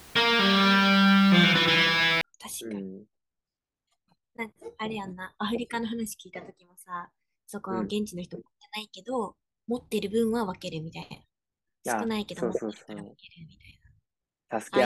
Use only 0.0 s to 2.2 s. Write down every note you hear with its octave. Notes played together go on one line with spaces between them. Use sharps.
A#3
G3
F3
E3
E3
E3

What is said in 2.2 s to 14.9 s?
確かに。うん、なんか、あれやんな。アフリカの話聞いたときもさ、そこ。現地の人持ってないけど、持ってる分は分けるみたいな。少ないけどそう持ってるから分。けるみたい助な。